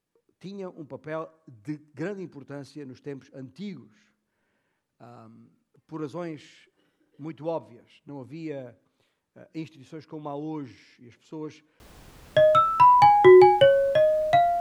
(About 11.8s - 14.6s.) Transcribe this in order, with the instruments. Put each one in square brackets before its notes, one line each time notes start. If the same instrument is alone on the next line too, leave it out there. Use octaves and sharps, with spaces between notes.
[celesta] D#5
E6
B5
G#5
F#4
G#5
C#5
D#5
F5